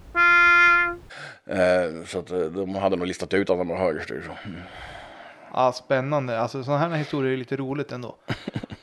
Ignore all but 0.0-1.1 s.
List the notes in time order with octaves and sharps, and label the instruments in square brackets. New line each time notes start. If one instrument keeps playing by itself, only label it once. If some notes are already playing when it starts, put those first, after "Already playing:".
[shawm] F4